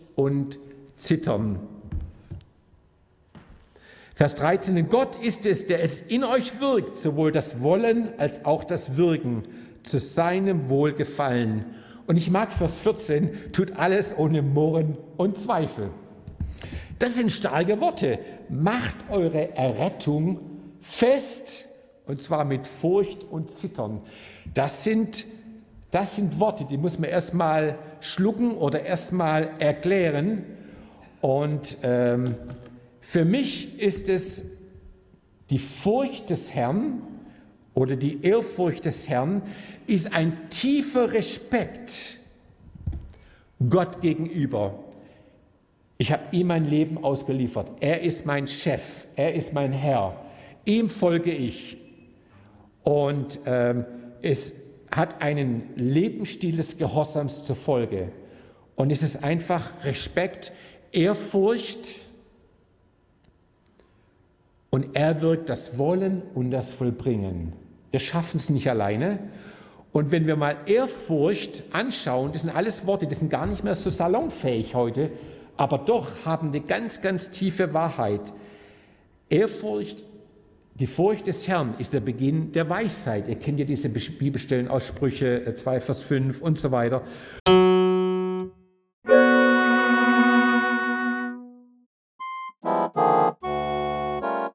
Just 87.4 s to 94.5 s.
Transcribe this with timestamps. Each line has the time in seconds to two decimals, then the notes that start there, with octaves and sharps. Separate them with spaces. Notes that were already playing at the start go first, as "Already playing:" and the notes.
87.47 F#3
89.09 B3 F#4 A4 C5 D5
92.20 C6
92.64 F3 G3 G#3 B3 E4
92.96 D3 D#3 F3 A#3 G#4
93.43 D2 F#4 C#6
94.22 G3 A3 C#4 F4 A#4 C#5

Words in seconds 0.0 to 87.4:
und Zittern. Vers 13, denn Gott ist es, der es in euch wirkt, sowohl das Wollen als auch das Wirken zu seinem Wohlgefallen. Und ich mag Vers 14, tut alles ohne Murren und Zweifel. Das sind starke Worte. Macht eure Errettung fest, und zwar mit Furcht und Zittern. Das sind, das sind Worte, die muss man erstmal schlucken oder erstmal erklären. Und ähm, für mich ist es die Furcht des Herrn oder die Ehrfurcht des Herrn ist ein tiefer Respekt Gott gegenüber. Ich habe ihm mein Leben ausgeliefert. Er ist mein Chef, er ist mein Herr. Ihm folge ich. Und ähm, es hat einen Lebensstil des Gehorsams zur Folge. Und es ist einfach Respekt, Ehrfurcht, und er wirkt das Wollen und das Vollbringen. Wir schaffen es nicht alleine. Und wenn wir mal Ehrfurcht anschauen, das sind alles Worte, die sind gar nicht mehr so salonfähig heute, aber doch haben eine ganz, ganz tiefe Wahrheit. Ehrfurcht, die Furcht des Herrn ist der Beginn der Weisheit. Ihr kennt ja diese Bibelstellen aus Sprüche 2, Vers 5 und so weiter.